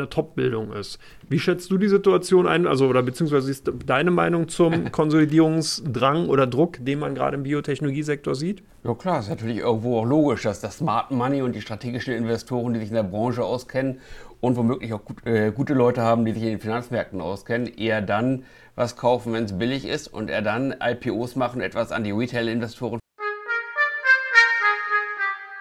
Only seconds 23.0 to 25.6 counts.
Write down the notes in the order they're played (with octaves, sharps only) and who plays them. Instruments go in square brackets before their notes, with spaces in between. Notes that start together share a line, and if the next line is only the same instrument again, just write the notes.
[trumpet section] G#4
A#4
D5
C5
A#4
G#4
G#4
G4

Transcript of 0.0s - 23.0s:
der Top-Bildung ist. Wie schätzt du die Situation ein? Also, oder beziehungsweise ist deine Meinung zum Konsolidierungsdrang oder Druck, den man gerade im Biotechnologiesektor sieht? Ja klar, ist natürlich irgendwo auch logisch, dass das Smart Money und die strategischen Investoren, die sich in der Branche auskennen und womöglich auch gut, äh, gute Leute haben, die sich in den Finanzmärkten auskennen, eher dann was kaufen, wenn es billig ist und er dann IPOs machen, etwas an die Retail-Investoren